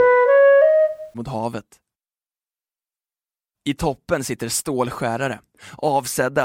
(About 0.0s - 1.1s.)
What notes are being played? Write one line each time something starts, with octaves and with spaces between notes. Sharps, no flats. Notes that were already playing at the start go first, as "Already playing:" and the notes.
Already playing: B4
C#5
D#5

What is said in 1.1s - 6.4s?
mot havet. I toppen sitter stålskärare, avsedda